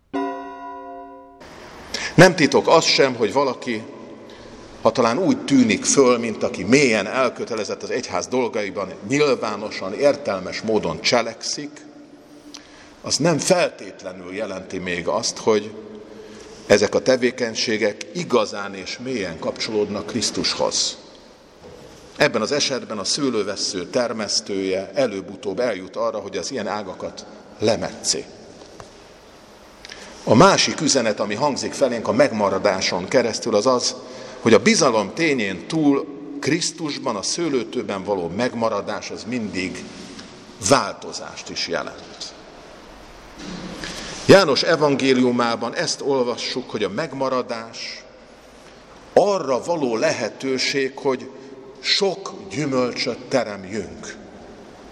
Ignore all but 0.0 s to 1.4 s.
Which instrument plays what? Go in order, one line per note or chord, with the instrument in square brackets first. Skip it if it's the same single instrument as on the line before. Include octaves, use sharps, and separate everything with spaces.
[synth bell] C#4 G4 C5 F5 B5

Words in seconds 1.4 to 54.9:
Nem titok az sem, hogy valaki ha talán úgy tűnik föl, mint aki mélyen elkötelezett az egyház dolgaiban, nyilvánosan, értelmes módon cselekszik, az nem feltétlenül jelenti még azt, hogy ezek a tevékenységek igazán és mélyen kapcsolódnak Krisztushoz. Ebben az esetben a szőlővesző termesztője előbb-utóbb eljut arra, hogy az ilyen ágakat lemetszi. A másik üzenet, ami hangzik felénk a megmaradáson keresztül, az az, hogy a bizalom tényén túl Krisztusban, a szőlőtőben való megmaradás az mindig változást is jelent. János evangéliumában ezt olvassuk, hogy a megmaradás arra való lehetőség, hogy sok gyümölcsöt teremjünk.